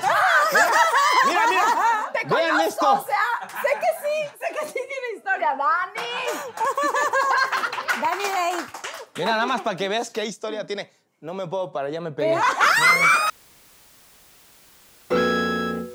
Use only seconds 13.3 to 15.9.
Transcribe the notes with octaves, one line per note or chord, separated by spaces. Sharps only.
A#1 F2 F#4 B4 E6 G#6